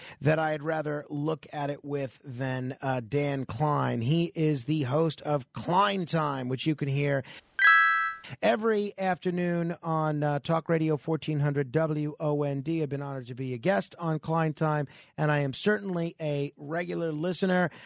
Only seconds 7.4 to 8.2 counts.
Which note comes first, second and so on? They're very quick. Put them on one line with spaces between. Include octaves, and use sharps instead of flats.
G6 B6 G#6 E6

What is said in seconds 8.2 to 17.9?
every afternoon on uh, Talk Radio 1400 WOND. I've been honored to be a guest on Klein Time, and I am certainly a regular listener.